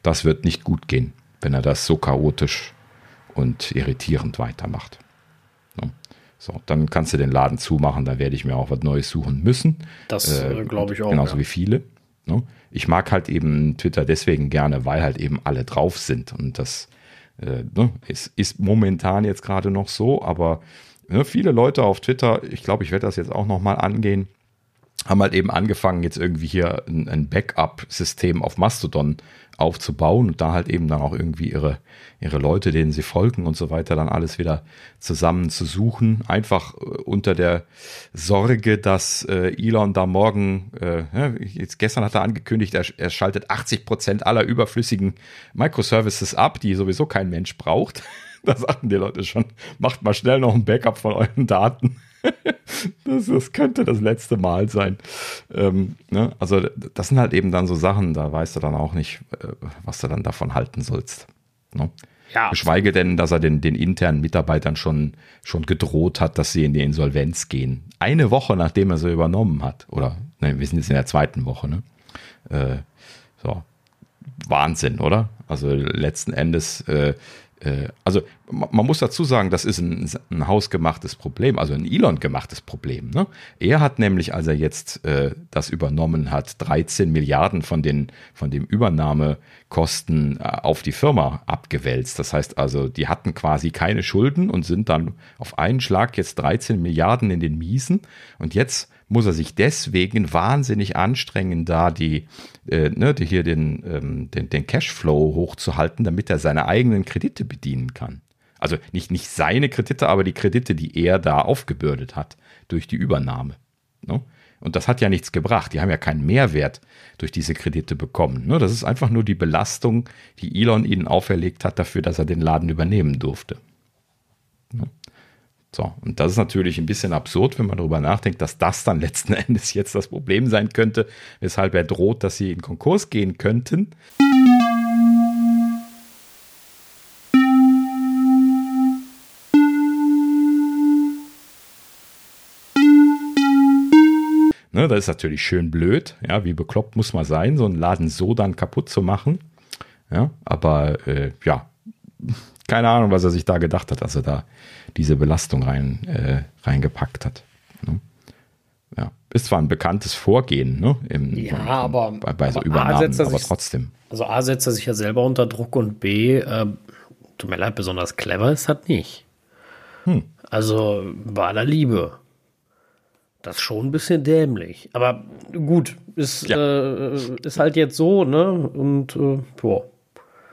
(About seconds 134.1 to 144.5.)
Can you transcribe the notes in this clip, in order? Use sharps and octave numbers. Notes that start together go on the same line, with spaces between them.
C#4
C4
B3
A#3
C4
D4
C#4
D4
C#4
D#4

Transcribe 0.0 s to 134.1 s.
Das wird nicht gut gehen, wenn er das so chaotisch und irritierend weitermacht. Ne? So, dann kannst du den Laden zumachen, da werde ich mir auch was Neues suchen müssen. Das äh, glaube ich auch. Genauso ja. wie viele. Ich mag halt eben Twitter deswegen gerne, weil halt eben alle drauf sind. Und das äh, ne, ist, ist momentan jetzt gerade noch so, aber ne, viele Leute auf Twitter, ich glaube, ich werde das jetzt auch nochmal angehen, haben halt eben angefangen, jetzt irgendwie hier ein, ein Backup-System auf Mastodon aufzubauen und da halt eben dann auch irgendwie ihre, ihre Leute, denen sie folgen und so weiter, dann alles wieder zusammen zu suchen. Einfach äh, unter der Sorge, dass äh, Elon da morgen, äh, jetzt gestern hat er angekündigt, er, er schaltet 80 Prozent aller überflüssigen Microservices ab, die sowieso kein Mensch braucht. da sagten die Leute schon, macht mal schnell noch ein Backup von euren Daten. Das, das, könnte das letzte Mal sein. Ähm, ne? Also das sind halt eben dann so Sachen, da weißt du dann auch nicht, äh, was du dann davon halten sollst. Ne? Ja. Geschweige denn, dass er den, den internen Mitarbeitern schon, schon gedroht hat, dass sie in die Insolvenz gehen. Eine Woche nachdem er sie übernommen hat. Oder, ne, wir sind jetzt in der zweiten Woche. Ne? Äh, so. Wahnsinn, oder? Also letzten Endes äh, äh, also man muss dazu sagen, das ist ein, ein hausgemachtes Problem, also ein Elon gemachtes Problem. Ne? Er hat nämlich, als er jetzt äh, das übernommen hat, 13 Milliarden von den von dem Übernahmekosten äh, auf die Firma abgewälzt. Das heißt also, die hatten quasi keine Schulden und sind dann auf einen Schlag jetzt 13 Milliarden in den Miesen. Und jetzt muss er sich deswegen wahnsinnig anstrengen, da die, äh, ne, die hier den, ähm, den, den Cashflow hochzuhalten, damit er seine eigenen Kredite bedienen kann. Also nicht, nicht seine Kredite, aber die Kredite, die er da aufgebürdet hat durch die Übernahme. Ne? Und das hat ja nichts gebracht. Die haben ja keinen Mehrwert durch diese Kredite bekommen. Ne? Das ist einfach nur die Belastung, die Elon ihnen auferlegt hat dafür, dass er den Laden übernehmen durfte. So, und das ist natürlich ein bisschen absurd, wenn man darüber nachdenkt, dass das dann letzten Endes jetzt das Problem sein könnte, weshalb er droht, dass sie in Konkurs gehen könnten.